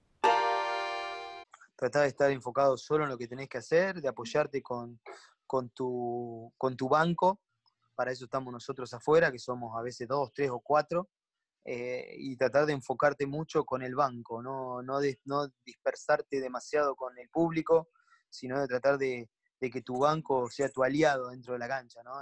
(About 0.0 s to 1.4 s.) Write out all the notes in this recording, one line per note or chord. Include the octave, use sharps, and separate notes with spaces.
F4 G4 A#4 D5 F5 G5 A5 A#5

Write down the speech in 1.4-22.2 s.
Tratá de estar enfocado solo en lo que tenés que hacer, de apoyarte con, tu, con tu banco. Para eso estamos nosotros afuera, que somos a veces dos, tres o cuatro. Eh, y tratar de enfocarte mucho con el banco, no, no, no dispersarte demasiado con el público, sino de tratar de, que tu banco sea tu aliado dentro de la cancha, ¿no?